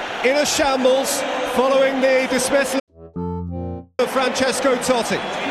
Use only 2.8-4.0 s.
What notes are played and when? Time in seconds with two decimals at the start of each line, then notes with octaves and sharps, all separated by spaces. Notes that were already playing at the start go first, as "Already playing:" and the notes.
2.90 E2
3.16 F2 A4
3.49 A#2 F3 C4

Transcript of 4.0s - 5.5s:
of Francesco Totti.